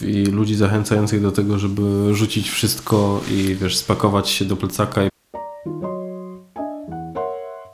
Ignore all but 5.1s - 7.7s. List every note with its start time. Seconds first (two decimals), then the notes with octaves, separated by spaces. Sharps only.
5.34 D5 A#5
5.65 D#3 F4
5.81 F#3 C#5 D#5 C6
6.56 D4 D#5 E5 G#5
6.88 E2 F#5
7.15 A#4 C#5 E5 F#5 C6